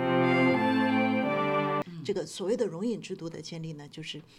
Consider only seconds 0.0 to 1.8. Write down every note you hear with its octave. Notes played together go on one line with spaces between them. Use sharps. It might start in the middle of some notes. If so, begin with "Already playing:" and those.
Already playing: C3 F3 C4
F5
A2 A3 C4 A5
G5
D3 G3 D4 D5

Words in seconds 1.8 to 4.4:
这个所谓的容隐制度的建立呢，就是